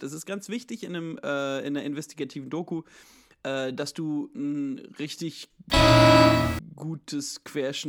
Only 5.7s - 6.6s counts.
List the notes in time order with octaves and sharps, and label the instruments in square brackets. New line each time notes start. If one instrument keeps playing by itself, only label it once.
[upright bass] E2 A#2 [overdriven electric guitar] C#4 D#4 [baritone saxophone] E4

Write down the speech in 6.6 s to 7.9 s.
gutes